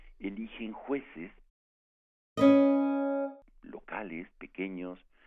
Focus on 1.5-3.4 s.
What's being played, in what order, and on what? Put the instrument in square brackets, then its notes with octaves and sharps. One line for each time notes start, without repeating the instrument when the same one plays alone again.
[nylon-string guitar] C#4 B4 D#5